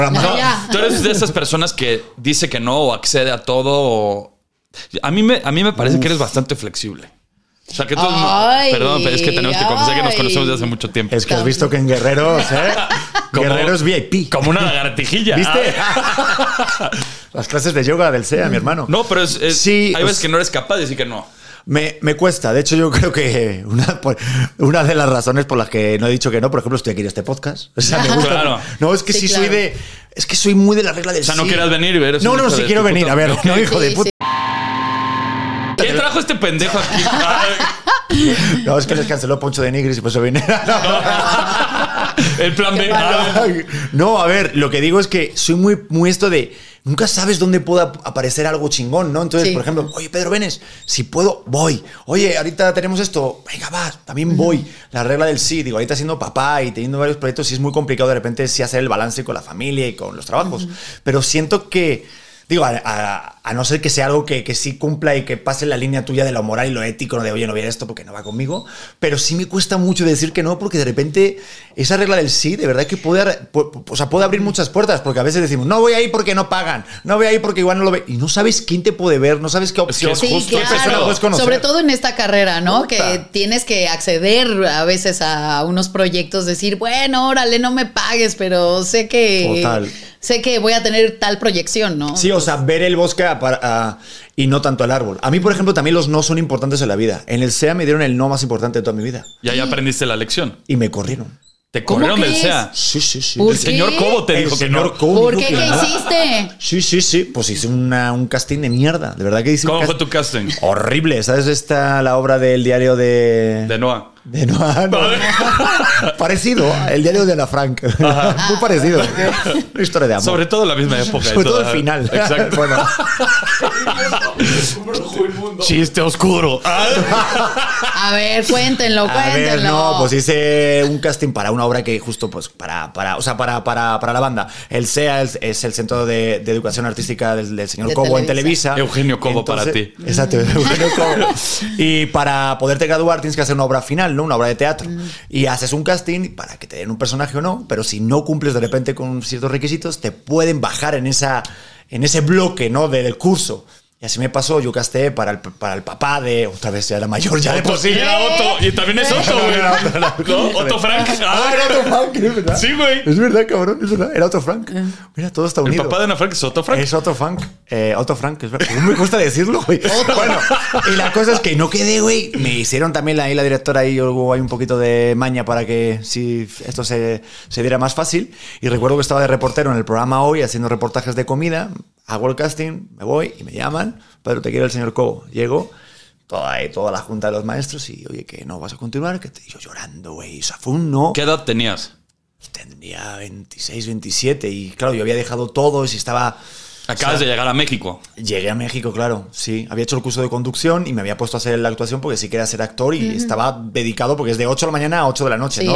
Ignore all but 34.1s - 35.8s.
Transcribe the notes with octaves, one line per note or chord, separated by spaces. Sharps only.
A2 C3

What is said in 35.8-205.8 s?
sí. ¿Quién trajo este pendejo aquí? No, es que les canceló Poncho de Nigris y por eso vine. el plan B. No, a ver, lo que digo es que soy muy, muy esto de. Nunca sabes dónde pueda aparecer algo chingón, ¿no? Entonces, Sí. por ejemplo, oye, Pedro Venes, si puedo, voy. Oye, ahorita tenemos esto, venga, va, también voy. La regla del sí, digo, ahorita siendo papá y teniendo varios proyectos, sí es muy complicado de repente sí hacer el balance con la familia y con los trabajos. Pero siento que, digo, a, a- a no ser que sea algo que, que sí cumpla y que pase la línea tuya de lo moral y lo ético, no de, oye, no voy a esto porque no va conmigo, pero sí me cuesta mucho decir que no, porque de repente esa regla del sí, de verdad que puede, o sea, puede abrir muchas puertas, porque a veces decimos, no voy ahí porque no pagan, no voy ahí porque igual no lo ve, y no sabes quién te puede ver, no sabes qué opción, es Sí, justo qué persona claro. puedes conocer. Sobre todo en esta carrera, ¿no? Puta. Que tienes que acceder a veces a unos proyectos, decir, bueno, órale, no me pagues, pero sé que Total. sé que voy a tener tal proyección, ¿no? Sí, o sea, ver el bosque a- para- a- y no tanto el árbol. A mí, por ejemplo, también los no son importantes en la vida. En el SEA me dieron el no más importante de toda mi vida. Y ahí aprendiste la lección. Y me corrieron. Te ¿Cómo corrieron del? SEA. Sí, sí, sí. ¿Por El señor? Cobo te El dijo que no. Cobo ¿Por qué? ¿Qué hiciste? Sí, sí, sí. Pues hice una- un casting de mierda. De verdad que hice un ¿Cómo fue tu casting? Horrible. ¿Sabes esta la obra del diario de. De Noah. De Noah, no. parecido, el diario de la Frank. Muy parecido. Una historia de amor. Sobre todo la misma época. Sobre todo el final. Exacto. bueno, Chiste oscuro. A ver, cuéntenlo, a ver, cuéntenlo. no, pues hice un casting para una obra que justo, pues, para, para, o sea, para, para, para la banda. El SEA es, es el Centro de, de Educación Artística del, del señor De Cobo en Televisa. Televisa. Eugenio Cobo para ti. Exacto, Eugenio Cobo. Y para poderte graduar tienes que hacer una obra final, Una obra de teatro. Y haces un casting para que te den un personaje o no, pero si no cumples de repente con ciertos requisitos, te pueden bajar en, esa, en ese bloque, ¿no? Del curso. Y así me pasó, yo casté para el, para el papá de. Otra vez ya era mayor, ya de por sí. Era Otto. Y también es Otto, güey. ¿No? Otto Frank. Ah, era Otto Frank, es verdad. Sí, güey. Es verdad, cabrón, es verdad. Era Otto Frank. Mira, todo está El unido. papá de Ana Frank es Otto Frank. Es Otto Frank. Eh, Otto Frank, es verdad. ¿Cómo me gusta decirlo, güey? Bueno, y la cosa es que no quedé, güey. Me hicieron también ahí la directora y hubo ahí un poquito de maña para que si esto se, se diera más fácil. Y recuerdo que estaba de reportero en el programa hoy haciendo reportajes de comida. Hago el casting, me voy y me llaman. Pedro, te quiere el señor Cobo. Llego. Toda, toda la junta de los maestros y, oye, que no vas a continuar, que te, yo llorando, güey. O sea, fue un no. ¿Qué edad tenías? Tendría 26, 27 y claro, yo había dejado todo y si estaba... Acabas de llegar a México. Llegué a México, claro, sí. Había hecho el curso de conducción y me había puesto a hacer la actuación porque sí quería ser actor y estaba dedicado porque es de 8 de la mañana a 8 de la noche, Sí, ¿no?